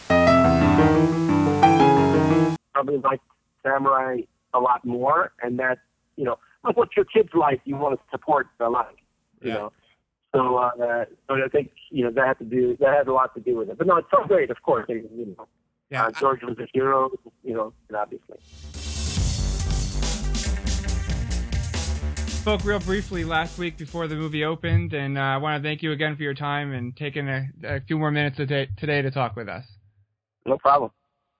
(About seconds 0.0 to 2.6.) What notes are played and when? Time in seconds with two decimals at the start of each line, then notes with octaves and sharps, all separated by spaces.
0.10 F2 D#5
0.27 C3 E5
0.44 E2
0.61 G2
0.78 D#3
0.95 E3
1.12 E3
1.29 G2
1.46 D3
1.62 E3 G5
1.80 C#3 G#5
1.96 F#2
2.14 D#3
2.30 E3